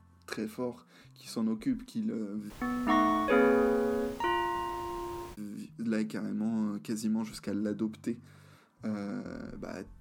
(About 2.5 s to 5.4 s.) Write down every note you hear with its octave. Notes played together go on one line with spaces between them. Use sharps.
B3
A3 D#4 F#5 C#6 A#6
A#3 C4 G#4 B4 C#5
F4 A#5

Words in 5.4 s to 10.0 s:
l'aille carrément, quasiment jusqu'à l'adopter. Euh, bah,